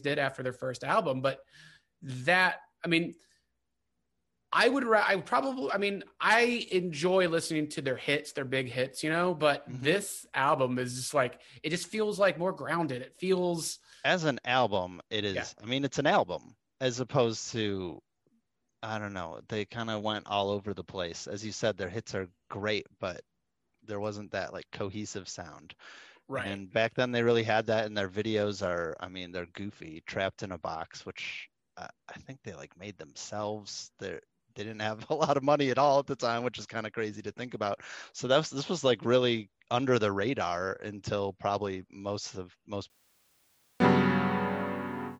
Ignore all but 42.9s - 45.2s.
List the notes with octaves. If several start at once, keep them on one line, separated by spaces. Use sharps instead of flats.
G2 C#3 F#3 G3 B3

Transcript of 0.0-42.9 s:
did after their first album, but that I mean I would I would probably I mean, I enjoy listening to their hits, their big hits, you know, but Mhm. this album is just like it just feels like more grounded. It feels As an album, it is. Yeah. I mean, it's an album as opposed to, I don't know. They kind of went all over the place. As you said, their hits are great, but there wasn't that like cohesive sound. right. And back then, they really had that, and their videos are, I mean, they're goofy, trapped in a box, which uh, I think they like made themselves. They they didn't have a lot of money at all at the time, which is kind of crazy to think about. So that was this was like really under the radar until probably most of most